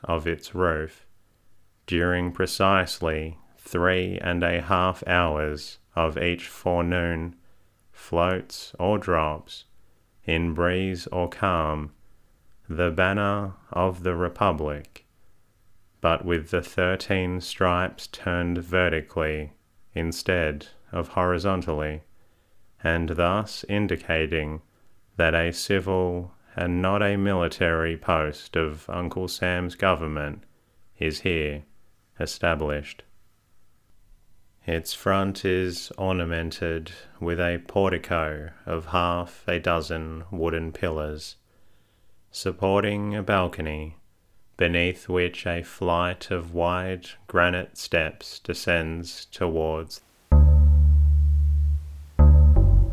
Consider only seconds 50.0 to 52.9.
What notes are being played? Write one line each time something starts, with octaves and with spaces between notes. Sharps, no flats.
D2
D2
F#1